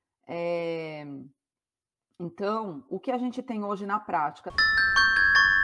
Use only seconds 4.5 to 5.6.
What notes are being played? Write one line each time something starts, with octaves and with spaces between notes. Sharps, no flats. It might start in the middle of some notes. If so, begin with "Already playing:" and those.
Already playing: C#6
E6 A6
G6
C#6 G6
G#6
C#6 A6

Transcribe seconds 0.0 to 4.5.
É... Então, o que a gente tem hoje na prática?